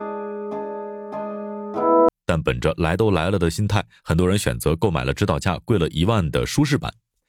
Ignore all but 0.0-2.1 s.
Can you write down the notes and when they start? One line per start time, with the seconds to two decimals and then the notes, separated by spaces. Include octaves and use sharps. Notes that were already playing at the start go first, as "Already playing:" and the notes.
Already playing: G#3 D4 G#4
0.51 G#3 D4 G#4
1.12 G#3 D4 G#4
1.74 A2 G#3 B3 E4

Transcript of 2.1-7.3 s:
但本着来都来了的心态，很多人选择购买了指导价贵了一万的舒适版，